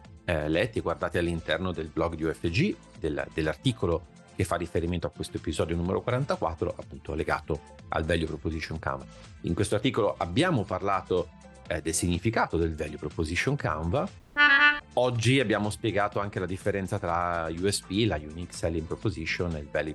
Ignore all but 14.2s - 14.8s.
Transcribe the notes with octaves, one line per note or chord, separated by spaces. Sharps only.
D4
C#4
D4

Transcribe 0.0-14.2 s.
eh, letti e guardati all'interno del blog di UFG, del, dell'articolo che fa riferimento a questo episodio numero 44, appunto legato al Value Proposition Canva. In questo articolo abbiamo parlato eh, del significato del Value Proposition Canva.